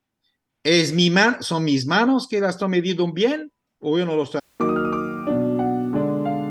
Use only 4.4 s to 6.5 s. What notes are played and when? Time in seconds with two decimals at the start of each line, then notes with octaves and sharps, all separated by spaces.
4.60 D#3 F#3 A#3 D#4 D6
4.69 D#6
4.76 F6
4.85 D#6
4.92 D6
5.27 B2 F#3 D4
5.59 F#5
5.93 D3 G#3 D4
6.25 F5